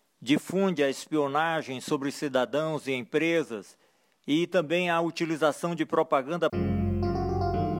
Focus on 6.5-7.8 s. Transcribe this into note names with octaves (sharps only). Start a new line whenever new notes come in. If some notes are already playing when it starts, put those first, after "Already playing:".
G1 F#2 C#3 F3 G#3 F4
G1 F#2 C#3 F#3 F4
F#4
G4
F4
G2 D#3 F#3 A3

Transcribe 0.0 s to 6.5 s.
difunde a espionagem sobre cidadãos e empresas e também a utilização de propaganda